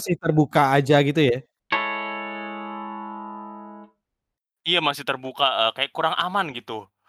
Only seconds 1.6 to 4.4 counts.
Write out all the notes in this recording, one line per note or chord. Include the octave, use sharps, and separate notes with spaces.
G#3 E4 A4 C#5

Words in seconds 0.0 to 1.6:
masih terbuka aja gitu ya?